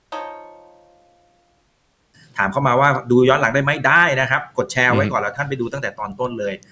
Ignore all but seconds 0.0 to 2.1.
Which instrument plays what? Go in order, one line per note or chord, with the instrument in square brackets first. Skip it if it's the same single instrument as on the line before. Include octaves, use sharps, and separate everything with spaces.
[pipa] F3 D#4 C#5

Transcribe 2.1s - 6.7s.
ถามเข้ามาว่าดูย้อนหลังได้ไหมได้นะครับ กดแชร์ไว้ก่อนแล้วท่านไปดูตั้งแต่ตอนต้นเลย